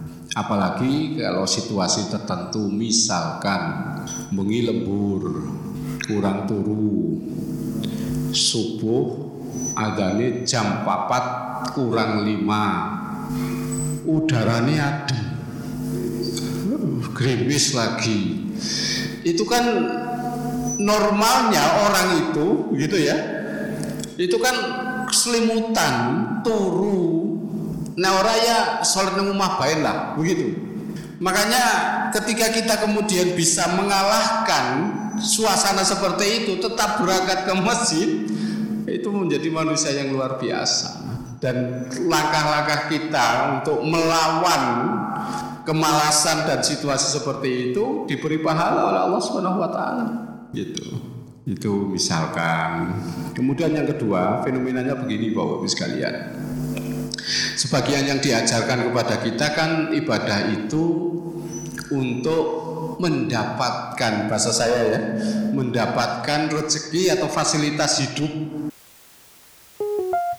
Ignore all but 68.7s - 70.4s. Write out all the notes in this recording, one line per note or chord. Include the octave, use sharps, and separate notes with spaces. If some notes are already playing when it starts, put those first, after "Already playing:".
G#4
F#4
F5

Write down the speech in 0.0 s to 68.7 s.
Apalagi kalau situasi tertentu misalkan bengi lembur, kurang turu, subuh adanya jam 4 kurang 5 udaranya adem gerimis lagi. Itu kan normalnya orang itu gitu ya itu kan selimutan turu nah orang ya sholat rumah baik lah begitu makanya ketika kita kemudian bisa mengalahkan suasana seperti itu tetap berangkat ke masjid itu menjadi manusia yang luar biasa dan langkah-langkah kita untuk melawan kemalasan dan situasi seperti itu diberi pahala oleh Allah Subhanahu wa taala. Gitu. Itu misalkan. Kemudian yang kedua, fenomenanya begini Bapak Ibu sekalian. Sebagian yang diajarkan kepada kita kan ibadah itu untuk mendapatkan bahasa saya ya, mendapatkan rezeki atau fasilitas hidup